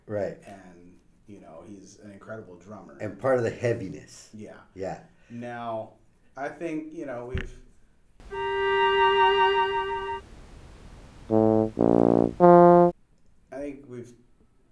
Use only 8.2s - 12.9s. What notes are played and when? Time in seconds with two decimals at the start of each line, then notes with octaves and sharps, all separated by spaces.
8.35 G4 A#5
11.31 A2
11.78 A#1
12.41 F3